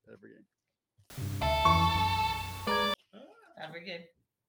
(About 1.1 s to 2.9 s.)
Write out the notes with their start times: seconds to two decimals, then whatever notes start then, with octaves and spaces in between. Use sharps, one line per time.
1.18 G2 C3
1.42 D2 A4 E5
1.65 F2 E3 C#6
1.95 B1 F#2
2.67 G#3 B4 D5 A#5 G#6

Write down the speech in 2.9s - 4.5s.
Every game.